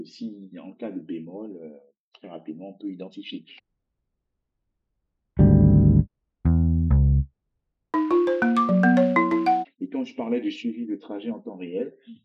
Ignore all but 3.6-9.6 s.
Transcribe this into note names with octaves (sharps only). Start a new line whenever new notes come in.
G#1 D2 G3
E2
C#2
D#4
F4
C5
A#3
D6
F#3
B3
C#5
E4
E4
F#5